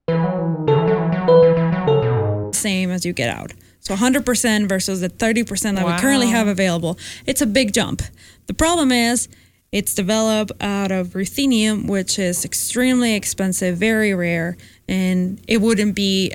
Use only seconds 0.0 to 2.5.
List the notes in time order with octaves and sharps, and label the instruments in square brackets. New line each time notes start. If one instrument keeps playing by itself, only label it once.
[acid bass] E3 [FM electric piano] B4
[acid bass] F#3
E3
D#3
[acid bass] C#3 [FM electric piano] A4
[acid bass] E3
F#3
E3
F#3
[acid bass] E3 [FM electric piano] B4
[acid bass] E3
E3
F#3
[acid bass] C#3 [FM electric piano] A4
[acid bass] B2
G#2